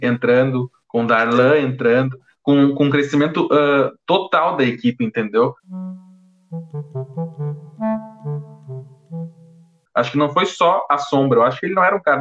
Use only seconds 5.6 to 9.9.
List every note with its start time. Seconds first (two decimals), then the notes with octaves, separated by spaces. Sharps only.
5.66 F#3
6.52 E3
6.73 D3
6.94 C3
7.17 E3
7.38 D3
7.80 A3
8.24 D3
8.67 C3
9.10 E3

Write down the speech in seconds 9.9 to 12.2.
Acho que não foi só a sombra, eu acho que ele não era um cara